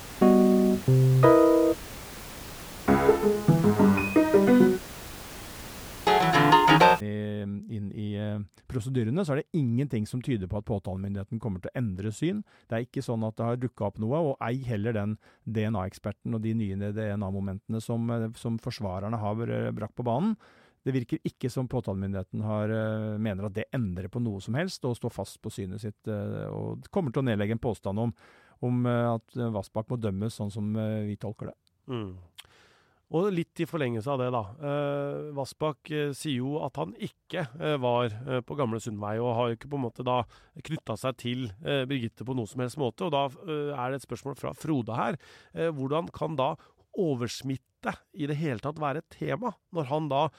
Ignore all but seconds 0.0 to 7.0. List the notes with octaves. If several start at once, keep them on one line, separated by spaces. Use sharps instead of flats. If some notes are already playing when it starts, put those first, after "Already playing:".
G3 B3 F#4 D#5
C3
E4 A#4 B4 D#5 D#6
C#2
A4
G#3
E3
G#2
G2
D#7
D#4
G3
B3
F#3
F#3 A3 G#4
E3 F#3
A#2 D3 E3 C4 F4
F4 G#4 A#5
D#3 E3 F#3 C#4 D#4 G#4
F2 F#3 A#4 C5 D#5 A5